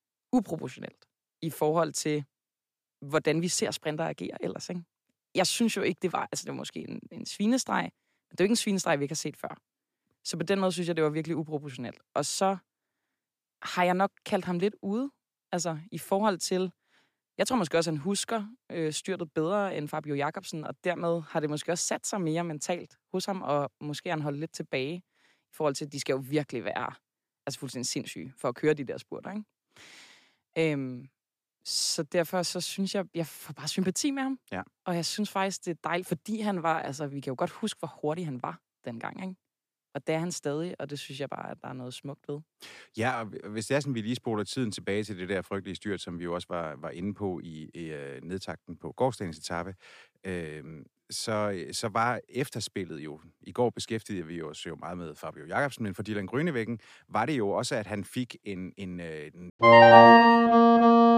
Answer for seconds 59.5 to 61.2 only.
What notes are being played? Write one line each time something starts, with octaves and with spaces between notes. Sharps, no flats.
A#2 C6
A#5
G5
A#3 A#5
A#3
A#3
A#3